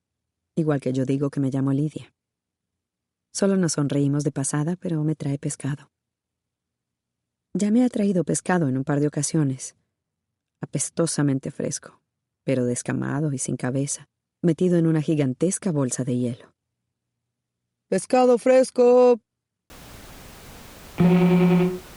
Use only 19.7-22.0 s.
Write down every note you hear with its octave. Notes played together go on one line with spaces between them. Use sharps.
F3 F#3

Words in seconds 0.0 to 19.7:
igual que yo digo que me llamo Lidia. Solo nos sonreímos de pasada, pero me trae pescado. Ya me ha traído pescado en un par de ocasiones, apestosamente fresco, pero descamado y sin cabeza, metido en una gigantesca bolsa de hielo. Pescado fresco,